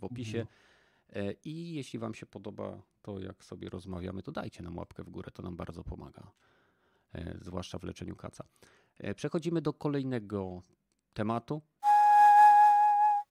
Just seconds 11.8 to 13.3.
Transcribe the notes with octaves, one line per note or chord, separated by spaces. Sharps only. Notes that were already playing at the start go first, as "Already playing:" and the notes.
G#5